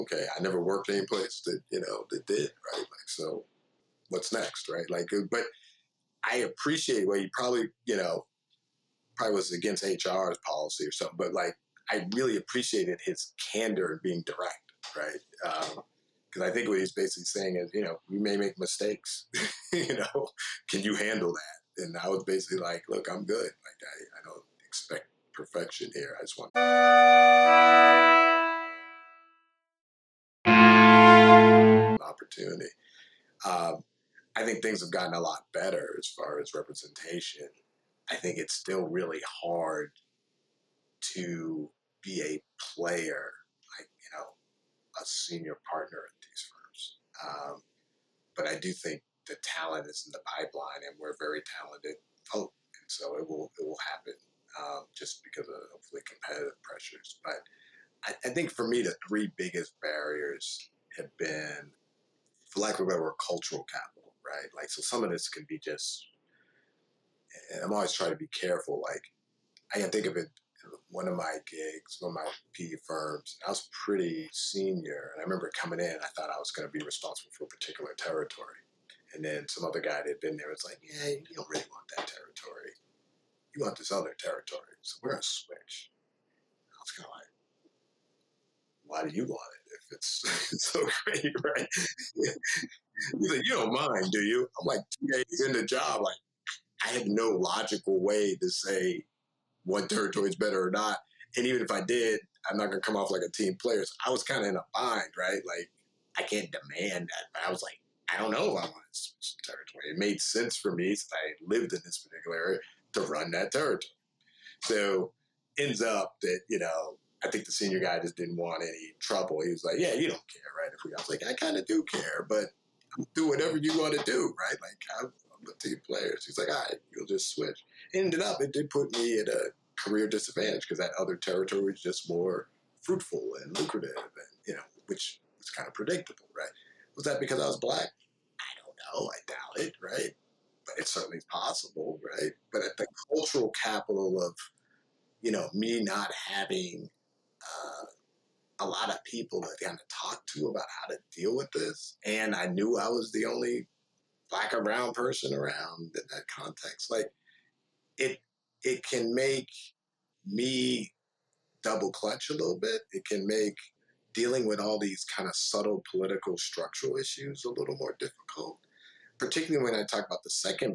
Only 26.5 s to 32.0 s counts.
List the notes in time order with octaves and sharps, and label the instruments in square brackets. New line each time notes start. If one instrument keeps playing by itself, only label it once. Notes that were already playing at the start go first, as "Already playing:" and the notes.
[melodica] B3 D5 F#5
[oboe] E4
[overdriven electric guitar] A2 [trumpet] F4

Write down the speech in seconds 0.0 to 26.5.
okay, I never worked any place that, you know, that did, right? Like, so what's next, right? Like, uh, but I appreciate what he probably, you know, probably was against HR's policy or something, but like I really appreciated his candor and being direct, right? Because I think what he's basically saying is, you know, we may make mistakes. you know, can you handle that? And I was basically like, look, I'm good. Like I, I don't expect perfection here. I just want